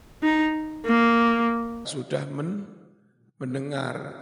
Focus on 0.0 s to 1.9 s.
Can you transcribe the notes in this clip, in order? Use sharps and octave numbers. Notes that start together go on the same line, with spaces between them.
D#4
A#3